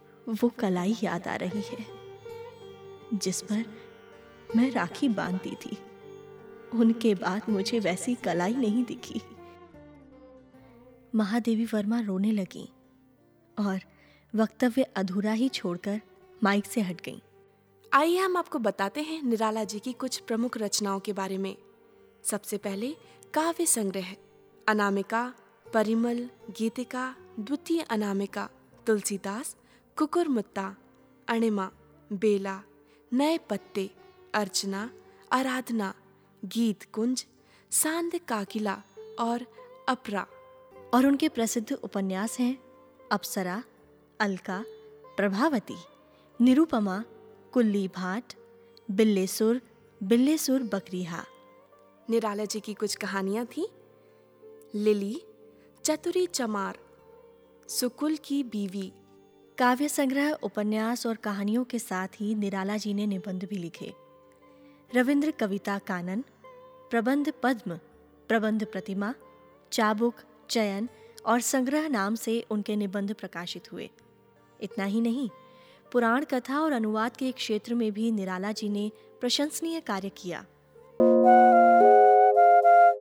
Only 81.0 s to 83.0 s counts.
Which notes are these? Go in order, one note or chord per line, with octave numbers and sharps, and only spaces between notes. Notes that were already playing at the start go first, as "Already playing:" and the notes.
Already playing: A#3 F4 C5 D#5
F#5
F5
G#4 C5 D#5 F#5
F5
F5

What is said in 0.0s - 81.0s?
वो कलाई याद आ रही है, जिस पर मैं राखी बांधती थी। उनके बाद मुझे वैसी कलाई नहीं दिखी। महादेवी वर्मा रोने लगी और वक्तव्य अधूरा ही छोड़कर माइक से हट गई। आइए हम आपको बताते हैं निराला जी की कुछ प्रमुख रचनाओं के बारे में। सबसे पहले काव्य संग्रह, अनामिका, परिमल, गीतिका, द्वितीय अनामिका, तुलसीदास कुकुरमुत्ता अणिमा बेला नए पत्ते अर्चना आराधना गीत कुंज सांद काकिला और अपरा। और उनके प्रसिद्ध उपन्यास हैं अप्सरा अलका प्रभावती निरुपमा कुल्ली भाट बिल्लेसुर बिल्लेसुर बकरीहा। निराला जी की कुछ कहानियाँ थी। लिली चतुरी चमार सुकुल की बीवी। काव्य संग्रह, उपन्यास और कहानियों के साथ ही निराला जी ने निबंध भी लिखे। रविंद्र कविता कानन, प्रबंध पद्म, प्रबंध प्रतिमा, चाबुक, चयन और संग्रह नाम से उनके निबंध प्रकाशित हुए। इतना ही नहीं, पुराण कथा और अनुवाद के क्षेत्र में भी निराला जी ने प्रशंसनीय कार्य किया।